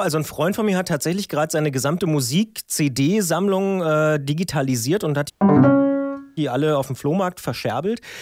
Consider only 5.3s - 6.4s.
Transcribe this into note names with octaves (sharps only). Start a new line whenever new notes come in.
G3
D3
C3
C#4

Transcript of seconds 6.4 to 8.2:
die alle auf dem Flohmarkt verscherbelt.